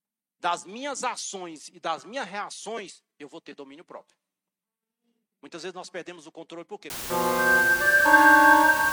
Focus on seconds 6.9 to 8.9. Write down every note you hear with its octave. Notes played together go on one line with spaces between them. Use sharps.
B2 F3
G6
D5
D4 D#4 C#5